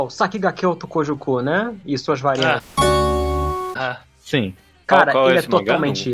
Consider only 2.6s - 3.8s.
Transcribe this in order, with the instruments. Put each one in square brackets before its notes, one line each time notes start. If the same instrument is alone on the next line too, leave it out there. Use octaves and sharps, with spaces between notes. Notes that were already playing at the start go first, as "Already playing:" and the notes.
[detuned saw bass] D2 [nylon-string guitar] C#4 D5 [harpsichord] F#4 C#6